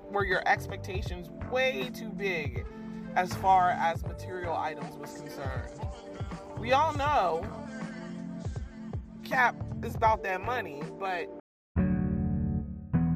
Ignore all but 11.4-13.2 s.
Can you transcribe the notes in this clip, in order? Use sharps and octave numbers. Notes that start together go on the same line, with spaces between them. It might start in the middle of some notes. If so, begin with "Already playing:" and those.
F1 D2 F#3
E1 E3 B3